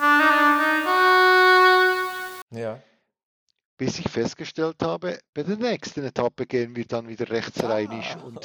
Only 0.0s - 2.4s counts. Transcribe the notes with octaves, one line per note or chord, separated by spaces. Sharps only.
D4
D#4
D4
D#4
F#4